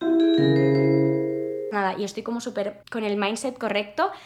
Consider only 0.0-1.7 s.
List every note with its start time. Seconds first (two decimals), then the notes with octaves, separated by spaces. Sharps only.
0.01 E4 G4
0.20 G#4
0.34 G#4
0.38 C#3 A#4
0.56 C5
0.74 E4 C5